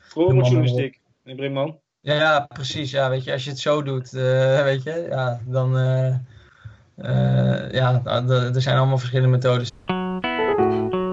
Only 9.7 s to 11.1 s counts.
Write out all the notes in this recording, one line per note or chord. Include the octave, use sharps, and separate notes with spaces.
F#3
B3 E4
A4
G#4
A2 F#4
F#3